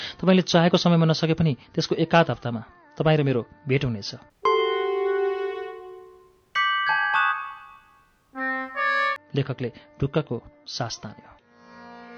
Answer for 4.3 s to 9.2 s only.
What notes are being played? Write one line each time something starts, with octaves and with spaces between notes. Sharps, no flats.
F#4 G4 A4 C6
D6 G6 B6 C#7 F#7
G#5 A5 G6 G#6
A5 C#6 D#6 F#6 E7
C4
C#5 D5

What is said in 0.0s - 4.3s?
तपाईँले चाहेको समयमा नसके पनि त्यसको एकाध हप्तामा तपाईँ र मेरो भेट हुनेछ।